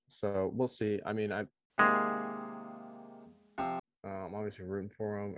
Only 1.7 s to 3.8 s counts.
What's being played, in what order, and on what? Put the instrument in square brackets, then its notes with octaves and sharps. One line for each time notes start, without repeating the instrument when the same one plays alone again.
[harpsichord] C3 D#3 A#3 F4 G#4 [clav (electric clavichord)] G#3
[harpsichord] C3 F3 C4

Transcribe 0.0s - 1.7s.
So we'll see. I mean, I